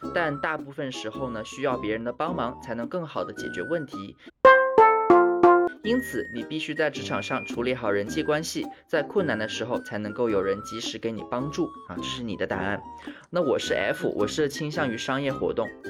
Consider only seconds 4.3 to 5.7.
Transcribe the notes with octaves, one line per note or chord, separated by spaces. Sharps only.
C5
A4
F4
F4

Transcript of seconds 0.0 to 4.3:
但大部分时候呢，需要别人的帮忙才能更好的解决问题。